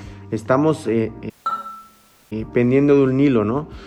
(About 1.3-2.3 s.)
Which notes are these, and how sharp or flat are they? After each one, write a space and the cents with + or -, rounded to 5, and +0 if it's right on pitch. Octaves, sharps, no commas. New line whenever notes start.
E6 +15